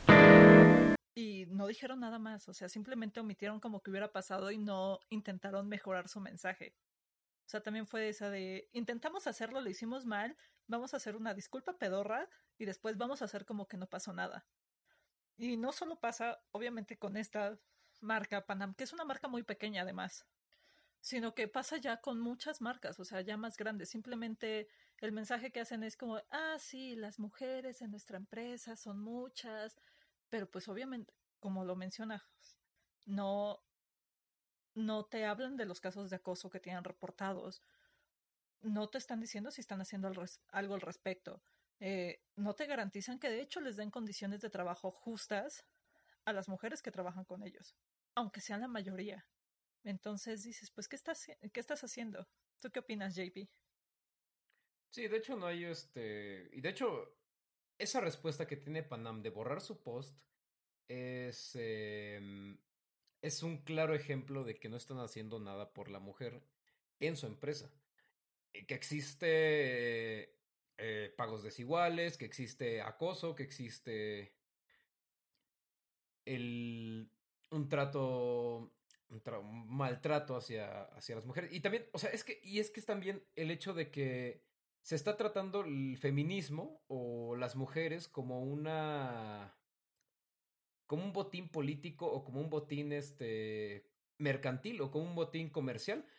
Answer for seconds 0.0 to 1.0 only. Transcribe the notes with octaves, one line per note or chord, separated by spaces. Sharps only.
E3 G#3 A#3 D4